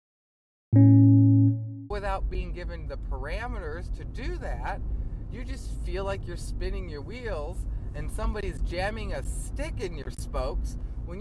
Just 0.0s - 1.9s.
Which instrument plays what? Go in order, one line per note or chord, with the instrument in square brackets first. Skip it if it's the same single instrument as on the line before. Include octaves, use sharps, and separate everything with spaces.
[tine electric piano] A2 C#4